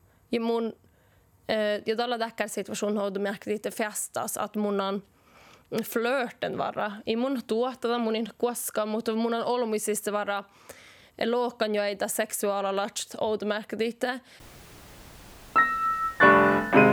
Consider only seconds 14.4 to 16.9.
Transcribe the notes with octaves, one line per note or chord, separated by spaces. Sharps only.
E6 A#6
F1 G3 D4 C#6 F#6 A6
G#1 C3 G#3 D#7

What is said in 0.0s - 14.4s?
Ja mun, ja tällä täkkär situation har du märkt lite festas, att mun on flörten vara. I mun tuottada mun in koska, mutta mun on olmisista vara luokan joita seksuaalalatst outomärkkiditte